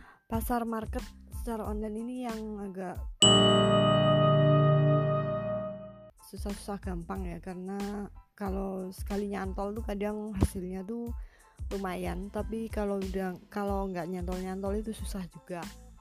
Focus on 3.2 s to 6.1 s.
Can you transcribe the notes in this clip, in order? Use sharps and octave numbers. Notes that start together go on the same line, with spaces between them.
A#1 D3 G3 D#5 F#7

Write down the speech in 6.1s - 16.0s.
susah-susah gampang ya karena kalau sekali nyantol tuh kadang hasilnya tuh lumayan. Tapi kalau udah kalau nggak nyantol-nyantol itu susah juga.